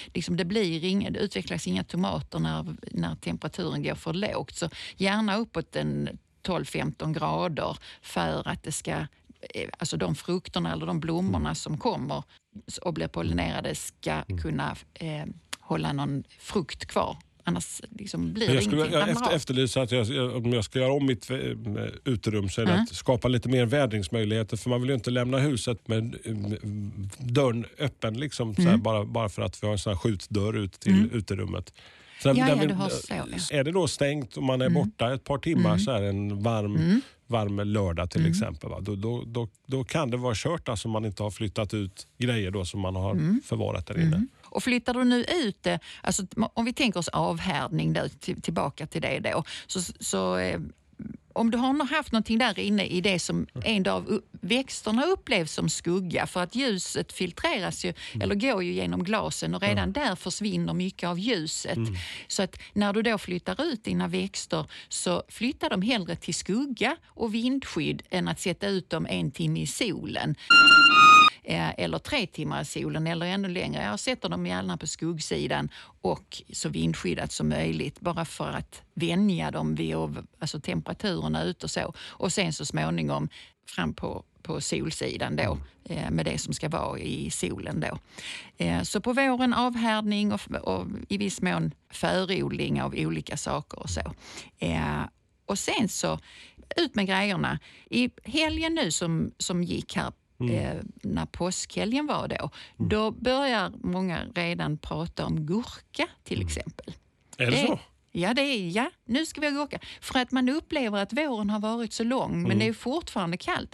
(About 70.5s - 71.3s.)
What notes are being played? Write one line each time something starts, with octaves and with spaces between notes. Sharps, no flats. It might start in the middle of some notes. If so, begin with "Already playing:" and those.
Already playing: F6
D#6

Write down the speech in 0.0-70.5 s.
liksom det, blir inga, det utvecklas inga tomater när, när temperaturen går för lågt. Så gärna uppåt en 12-15 grader för att det ska eh, Alltså de frukterna eller de blommorna som kommer och blir pollinerade ska kunna eh, hålla någon frukt kvar. Annars liksom blir jag skulle ingenting. jag efterlysa att jag, om jag ska göra om mitt eh, uterum så är det Mm. att skapa lite mer vädringsmöjligheter. För man vill ju inte lämna huset med eh, dörren öppen liksom, här, Mm. bara, bara för att vi har en sån här skjutdörr ut till uterummet. Sen, Ja, där ja, vill- du har så, ja. Mm. Är det då stängt och man är borta ett par timmar så här, en varm, varm lördag till Mm. exempel. Va? Då, då, då, då kan det vara kört alltså, man inte har flyttat ut grejer då, som man har Mm. förvarat där inne. Och flyttar du nu ut det, alltså, om vi tänker oss avhärdning då, till, tillbaka till det då, så, så eh, om du har haft någonting där inne i det som en dag u- växterna upplevs som skugga, för att ljuset filtreras ju, eller går ju genom glasen och redan där försvinner mycket av ljuset. Så att när du då flyttar ut dina växter så flyttar de hellre till skugga och vindskydd än att sätta ut dem en timme i solen